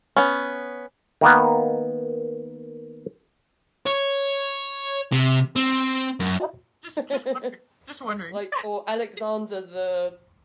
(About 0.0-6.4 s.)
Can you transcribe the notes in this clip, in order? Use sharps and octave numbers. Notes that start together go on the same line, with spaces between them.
B3 C#4
D#3 A#3 B3
C#5
C3
C4
F#2